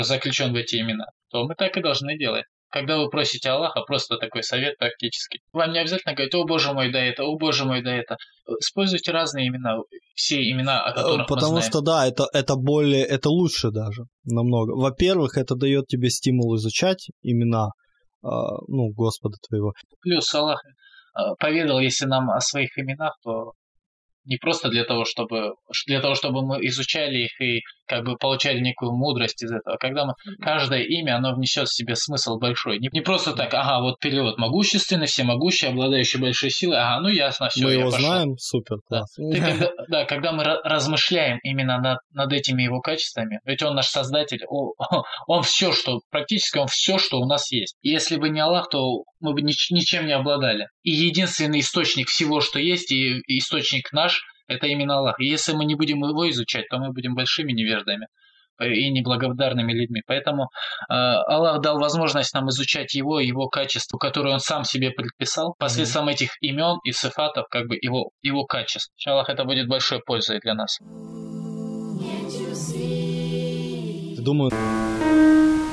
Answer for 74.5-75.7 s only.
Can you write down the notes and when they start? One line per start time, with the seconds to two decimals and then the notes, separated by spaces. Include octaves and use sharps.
74.52 A2
75.01 D#4